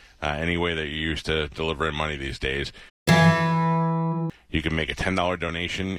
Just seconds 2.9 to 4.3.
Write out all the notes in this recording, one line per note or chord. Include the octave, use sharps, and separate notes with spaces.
E3 B4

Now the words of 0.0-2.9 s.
Uh, any way that you use to deliver in money these days.